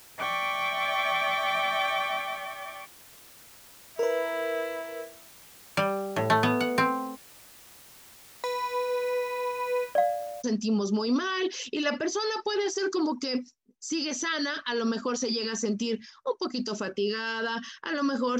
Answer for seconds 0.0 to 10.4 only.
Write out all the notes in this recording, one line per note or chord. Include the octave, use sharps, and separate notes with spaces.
D5 E5 G5 C#6 D6
E4 A#4 B4
G3
A2
A3
B3
F#5
C4
B4
D5 F5